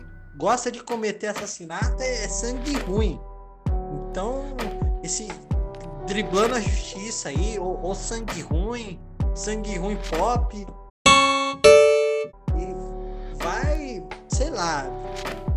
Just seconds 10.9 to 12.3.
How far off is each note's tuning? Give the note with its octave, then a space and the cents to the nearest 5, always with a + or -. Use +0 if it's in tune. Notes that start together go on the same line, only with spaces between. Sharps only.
C#4 -25 A5 +0 C#6 +0
A4 +0 D5 +0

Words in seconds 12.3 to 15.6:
e vai, sei lá,